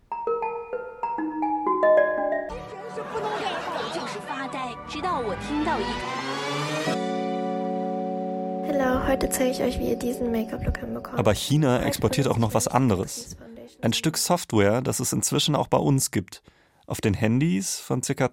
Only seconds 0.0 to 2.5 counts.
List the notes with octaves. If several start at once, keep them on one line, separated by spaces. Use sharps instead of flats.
A#5
A#4
A5
B4
A#5
D#4
G#5
F#4
D#5
D5
D4
E5